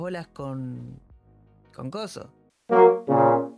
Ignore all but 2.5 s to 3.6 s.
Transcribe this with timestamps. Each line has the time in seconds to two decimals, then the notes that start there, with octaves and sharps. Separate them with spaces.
2.70 F#3 A#3
3.08 A#2 C#3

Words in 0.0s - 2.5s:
bolas con. con Coso?